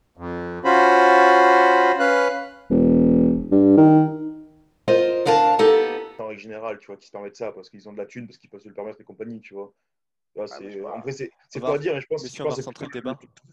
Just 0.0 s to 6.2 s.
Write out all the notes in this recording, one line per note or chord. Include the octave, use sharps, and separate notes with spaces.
F2
C#4 F4 F#4 C5 B5
C#4 B4 F5 F#6
E1
G2
D#3
F4 A#4 C5 D#5
D2 D4 A#4 F5 G#5 A5
A#3 B3 D#4 G4 A4